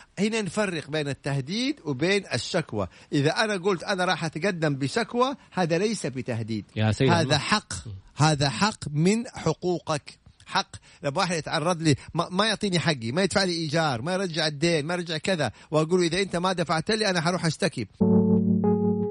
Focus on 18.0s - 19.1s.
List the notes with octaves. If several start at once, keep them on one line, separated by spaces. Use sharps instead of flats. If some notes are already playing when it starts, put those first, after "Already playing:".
Already playing: G#2 F#3 A3 A4
G#4